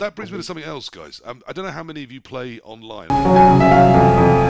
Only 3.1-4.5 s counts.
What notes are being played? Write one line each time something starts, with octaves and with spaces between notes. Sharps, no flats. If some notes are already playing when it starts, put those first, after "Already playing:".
Already playing: C#3 G#5
F#3
G#5
C#3
E5
F#3 F5
F2
F2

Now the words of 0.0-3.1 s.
that brings me to something else, guys. Um, I don't know how many of you play online.